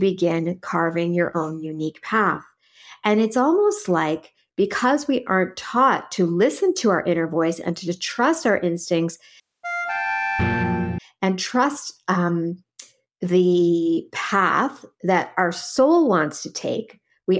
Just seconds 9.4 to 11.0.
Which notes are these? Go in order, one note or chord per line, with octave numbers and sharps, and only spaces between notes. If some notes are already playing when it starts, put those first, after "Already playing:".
F5
G5 A5
F#2 A#2 F3